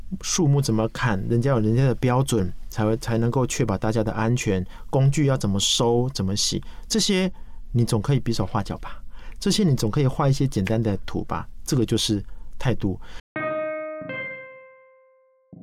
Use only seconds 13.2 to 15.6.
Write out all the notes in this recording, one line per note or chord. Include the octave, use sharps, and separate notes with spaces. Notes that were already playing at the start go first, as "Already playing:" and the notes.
D#4
C5